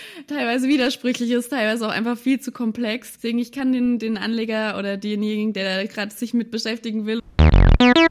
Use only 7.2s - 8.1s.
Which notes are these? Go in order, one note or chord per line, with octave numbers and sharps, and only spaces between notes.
D#2
F#1
D#1
B3
E4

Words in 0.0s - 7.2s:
teilweise widersprüchlich ist, teilweise auch einfach viel zu komplex. Deswegen, ich kann den, den Anleger oder denjenigen, der da gerade sich mit beschäftigen will